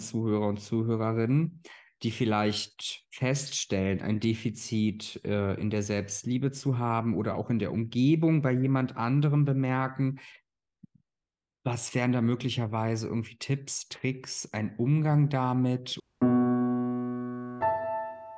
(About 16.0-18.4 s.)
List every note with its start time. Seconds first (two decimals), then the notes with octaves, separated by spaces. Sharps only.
16.22 B2
17.61 E5 A5